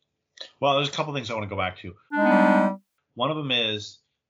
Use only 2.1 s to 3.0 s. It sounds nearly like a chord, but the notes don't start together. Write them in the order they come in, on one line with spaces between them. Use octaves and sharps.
D4 G#3 D#4 B3 G3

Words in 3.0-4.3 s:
One of them is